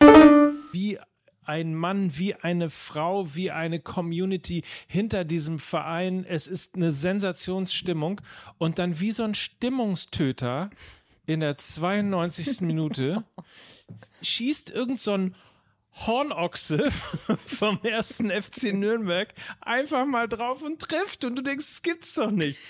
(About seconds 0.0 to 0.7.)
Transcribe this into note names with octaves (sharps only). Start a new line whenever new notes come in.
D4
A4
D#4
D4